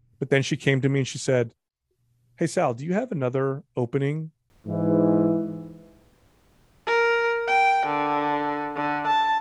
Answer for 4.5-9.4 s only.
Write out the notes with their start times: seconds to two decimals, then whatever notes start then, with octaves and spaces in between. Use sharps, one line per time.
4.67 G#2 E3
6.87 A#4
7.48 G5
7.86 D3
8.76 D3
9.07 A5